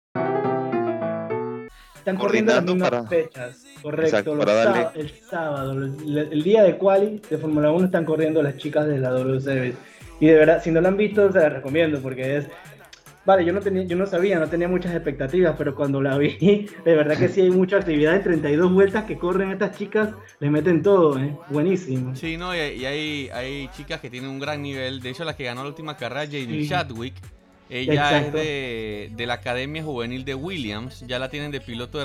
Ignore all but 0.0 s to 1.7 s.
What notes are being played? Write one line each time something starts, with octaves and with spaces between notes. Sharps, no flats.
C3 E3 F#4
G4
G#4
C3 E3 G4
A#2 F4
E4
A2 E3
B2 A4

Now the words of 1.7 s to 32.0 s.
están corriendo las mismas fechas, correcto. El sábado, el, día de quali de Fórmula 1 están corriendo las chicas de la W Series. Y de verdad, si no la han visto, se la recomiendo porque es. Vale, yo no, tenía, yo no sabía, no tenía muchas expectativas, pero cuando la vi, de verdad que sí hay mucha actividad. En 32 vueltas que corren estas chicas, le meten todo, ¿eh? Buenísimo. Sí, no, y, hay, hay chicas que tienen un gran nivel. De hecho, la que ganó la última carrera, JD Chadwick ella es de, de, la Academia Juvenil de Williams, ya la tienen de piloto de